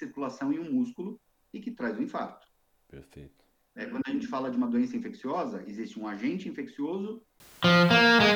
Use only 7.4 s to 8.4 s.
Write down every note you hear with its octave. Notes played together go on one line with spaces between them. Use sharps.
F3
A#3
G#3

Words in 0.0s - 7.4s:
circulação em um músculo e que traz o infarto. Perfeito. É, quando a gente fala de uma doença infecciosa, existe um agente infeccioso